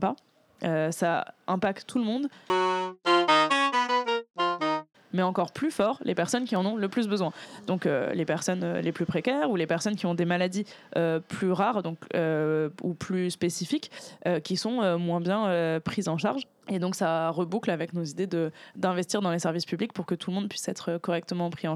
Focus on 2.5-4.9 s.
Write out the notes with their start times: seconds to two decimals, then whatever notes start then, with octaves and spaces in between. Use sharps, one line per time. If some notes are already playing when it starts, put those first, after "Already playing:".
Already playing: F#3 F#4
3.06 F3 F4
3.28 D#3 D#4
3.50 C#4 C#5
3.72 B3 B4
3.89 B3 B4
4.05 A#3 A#4
4.39 F3 F4
4.60 D#3 D#4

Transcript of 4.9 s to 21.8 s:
mais encore plus fort les personnes qui en ont le plus besoin. Donc euh, les personnes euh, les plus précaires ou les personnes qui ont des maladies euh, plus rares donc, ou plus spécifiques qui sont moins bien prises en charge. Et donc ça reboucle avec nos idées d'investir dans les services publics pour que tout le monde puisse être correctement pris en